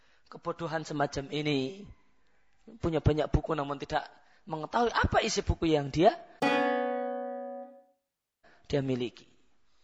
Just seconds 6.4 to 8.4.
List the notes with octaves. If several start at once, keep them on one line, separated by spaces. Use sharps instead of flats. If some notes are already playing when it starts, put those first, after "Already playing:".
B3 C#4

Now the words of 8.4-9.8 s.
dia miliki